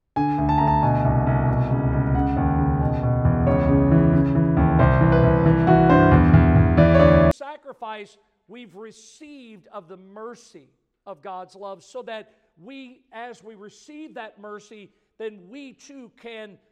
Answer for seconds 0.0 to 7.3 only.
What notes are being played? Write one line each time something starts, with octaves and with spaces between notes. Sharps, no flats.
D3 G#5
D2
A5
D2 A#5
A5
B2 G#5
C2
C2
B2
C#2
C#2
C#3 F#5
D#2
C#3
B2
B2
E2
C#2 C#5
C#3
E3
C#3
E3
D#2
C2 C5
E3
B4
C2
E3
E3 F#4
G2 C5
E2
E2
E2
E3 D5
C#5
D2 D5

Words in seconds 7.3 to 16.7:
sacrifice, we've received of the mercy of God's love, so that we, as we receive that mercy, then we too can